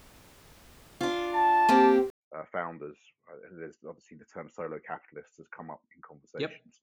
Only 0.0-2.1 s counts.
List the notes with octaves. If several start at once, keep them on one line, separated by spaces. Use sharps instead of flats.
D4 F4
A5
A#3 C4 G4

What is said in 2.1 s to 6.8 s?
uh, founders. Uh, there's obviously the term solo capitalists has come up in conversations.